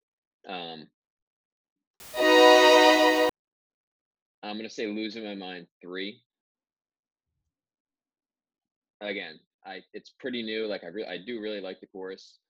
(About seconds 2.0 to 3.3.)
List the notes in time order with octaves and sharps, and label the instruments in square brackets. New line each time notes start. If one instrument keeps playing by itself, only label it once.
[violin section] D#4 F#4 B4 D#5 A#5 B5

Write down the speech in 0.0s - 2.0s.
Um,